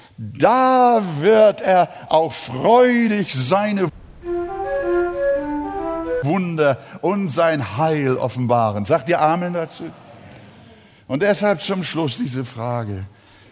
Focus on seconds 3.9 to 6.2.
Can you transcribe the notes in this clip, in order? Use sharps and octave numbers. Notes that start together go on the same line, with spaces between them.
F4
G4
C#5
F4
C#5
D4
G4
E4
B4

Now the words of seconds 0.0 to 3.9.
da wird er auch freudig seine